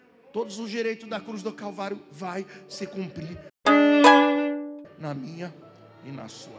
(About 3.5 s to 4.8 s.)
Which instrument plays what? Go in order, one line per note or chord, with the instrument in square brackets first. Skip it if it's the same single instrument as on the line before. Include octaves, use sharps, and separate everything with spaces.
[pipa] G#3 [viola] D4
[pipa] B4 D5 G#5